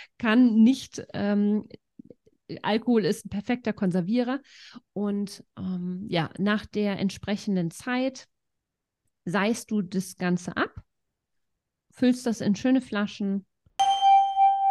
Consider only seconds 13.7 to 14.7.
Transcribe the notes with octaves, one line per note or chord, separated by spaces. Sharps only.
G5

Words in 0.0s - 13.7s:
kann nicht, ähm, Alkohol ist ein perfekter Konservierer. Und ähm, ja, nach der entsprechenden Zeit seist du das Ganze ab, füllst das in schöne Flaschen